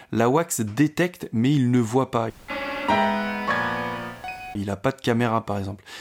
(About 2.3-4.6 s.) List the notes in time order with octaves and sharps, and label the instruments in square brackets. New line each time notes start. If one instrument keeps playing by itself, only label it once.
[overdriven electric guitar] C#4 D4
[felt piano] G#2 [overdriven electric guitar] B3 [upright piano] E5 G5 A#5
[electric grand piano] A#2 F3 D5 [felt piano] C#6 G#6
[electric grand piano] F#5 D#7